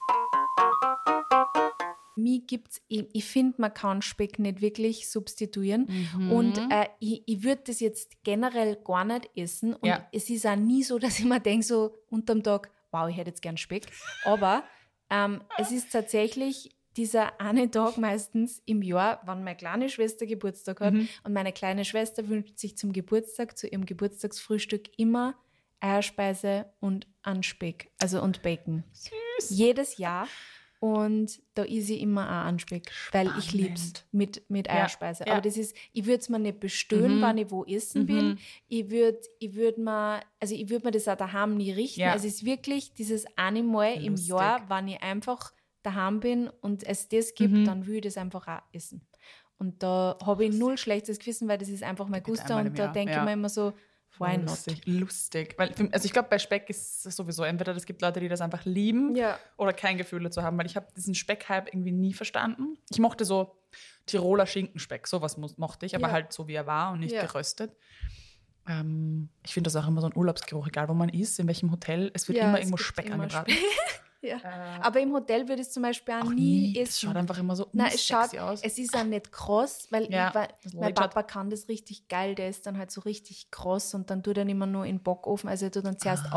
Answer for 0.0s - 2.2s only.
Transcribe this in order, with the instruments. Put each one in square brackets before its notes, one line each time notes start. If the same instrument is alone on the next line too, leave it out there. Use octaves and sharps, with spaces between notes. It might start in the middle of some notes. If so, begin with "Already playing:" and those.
Already playing: [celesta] C6
[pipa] F#3 A#3 [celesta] B5
[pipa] C#3 [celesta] C6
[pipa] F#3 A#3 [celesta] C#6
[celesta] D#6
[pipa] C4 [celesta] E6
[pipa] D#4 F#4 A#4 [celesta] D#6
[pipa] C4 [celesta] C#6
[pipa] D#4 F#4 A#4
F3